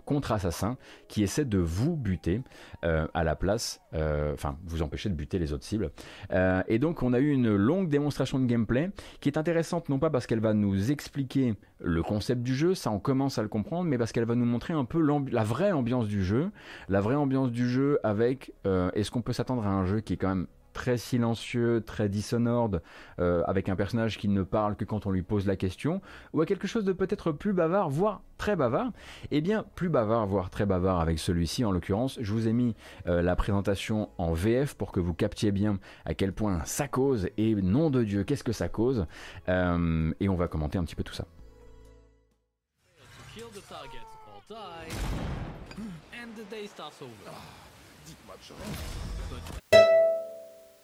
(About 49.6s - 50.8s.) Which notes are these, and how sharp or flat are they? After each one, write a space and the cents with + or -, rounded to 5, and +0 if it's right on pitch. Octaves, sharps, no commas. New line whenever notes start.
E5 -5